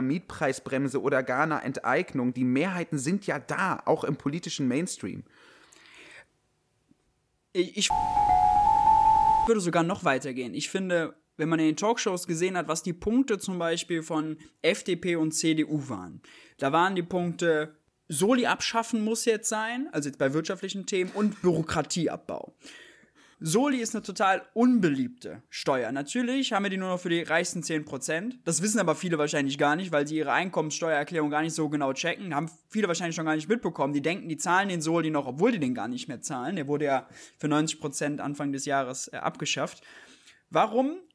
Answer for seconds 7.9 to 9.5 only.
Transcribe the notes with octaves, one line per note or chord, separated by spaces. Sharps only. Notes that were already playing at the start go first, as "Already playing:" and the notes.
Already playing: F#5 G#5 A5
G#5
F#5
G#5
G#5
A5
G#5
A5
G#5
A5
G#5
A5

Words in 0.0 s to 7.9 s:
Mietpreisbremse oder gar einer Enteignung. Die Mehrheiten sind ja da, auch im politischen Mainstream. Ich